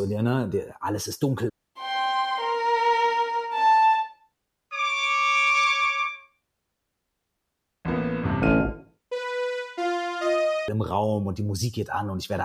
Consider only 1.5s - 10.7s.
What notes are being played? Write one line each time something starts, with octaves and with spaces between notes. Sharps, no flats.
G5 C6
A#4
A5
C#5 D6
A1 A#3 B3
A1 G2 C3
A1 D3 F6 D#7
B4
F4
D#5